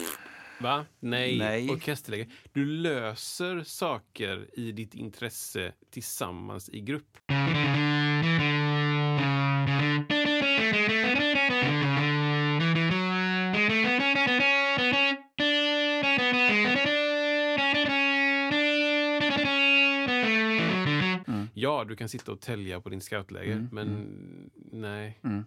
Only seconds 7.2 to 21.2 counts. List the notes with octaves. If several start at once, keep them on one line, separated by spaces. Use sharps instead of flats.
C#3
E3
D3
C#3
D3
E3
D3
C#3
C#3
D3
D4
D4
C#4
A3
G#3
A3
B3
C#4
D4
C#4
B3
C#3
D3
C#3
D3
E3
E3
F#3
G#3
A3
B3
C#4
C#4
B3
C#4
B3
C#4
D4
C#4
B3
B3
G#3
B3
C#4
D4
C#4
D4
D4
C#4
D4
D4
C#4
D4
C#4
B3
A3
E3
F#3
D3
F#3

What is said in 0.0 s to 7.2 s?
Va? Nej. Nej. Orkesterläger. Du löser saker i ditt intresse tillsammans i grupp.